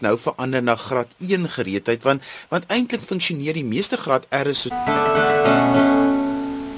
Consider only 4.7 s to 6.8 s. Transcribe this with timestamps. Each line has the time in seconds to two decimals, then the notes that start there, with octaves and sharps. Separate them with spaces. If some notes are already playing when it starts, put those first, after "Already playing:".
Already playing: B3 A4
4.86 D3 A3 D4 E5
4.96 D5
5.05 E5
5.15 D3 A3 D4 F#5
5.29 E5
5.44 B2 A3 C#4 F#5
5.74 B2 A3 C#4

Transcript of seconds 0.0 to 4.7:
nou verander na graad 1 gereedheid want want eintlik funksioneer die meeste graad R se